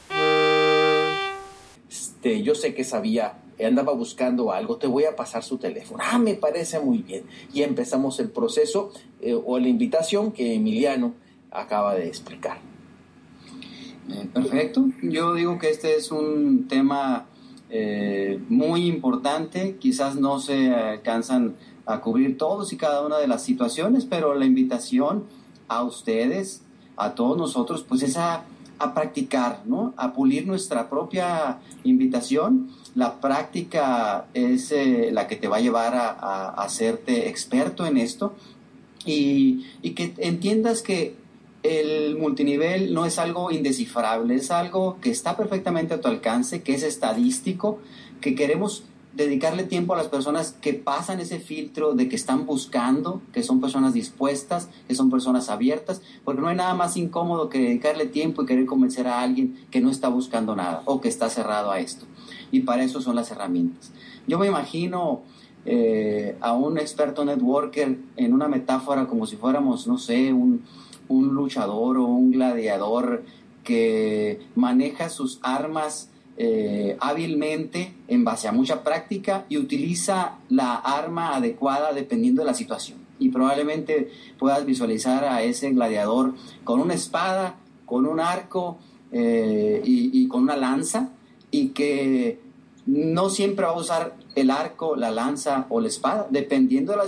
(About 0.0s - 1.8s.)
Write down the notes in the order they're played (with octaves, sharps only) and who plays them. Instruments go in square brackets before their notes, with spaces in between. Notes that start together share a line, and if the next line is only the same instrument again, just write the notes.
[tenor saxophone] D#3 [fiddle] G4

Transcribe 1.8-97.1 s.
este, yo sé que sabía, andaba buscando algo, te voy a pasar su teléfono. Ah, me parece muy bien. Y empezamos el proceso o la invitación que Emiliano acaba de explicar. perfecto. Yo digo que este es un tema eh, muy importante. Quizás no se alcanzan a cubrir todos y cada una de las situaciones, pero la invitación a ustedes, a todos nosotros, pues es a, practicar, ¿no? A pulir nuestra propia invitación. La práctica es eh, la que te va a llevar a, hacerte experto en esto y, y que entiendas que el multinivel no es algo indescifrable, es algo que está perfectamente a tu alcance, que es estadístico, que queremos dedicarle tiempo a las personas que pasan ese filtro de que están buscando, que son personas dispuestas, que son personas abiertas, porque no hay nada más incómodo que dedicarle tiempo y querer convencer a alguien que no está buscando nada o que está cerrado a esto. Y para eso son las herramientas. Yo me imagino eh, a un experto networker en una metáfora como si fuéramos, no sé, un, un luchador o un gladiador que maneja sus armas eh, hábilmente en base a mucha práctica y utiliza la arma adecuada dependiendo de la situación. y probablemente puedas visualizar a ese gladiador con una espada, con un arco eh, y, con una lanza y que no siempre va a usar el arco, la lanza o la espada, dependiendo de la